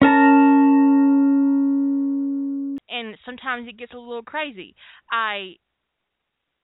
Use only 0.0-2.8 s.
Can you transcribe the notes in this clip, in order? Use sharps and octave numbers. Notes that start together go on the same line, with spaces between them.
C#4 A#4 A5 A#5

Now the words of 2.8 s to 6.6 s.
And sometimes it gets a little crazy. I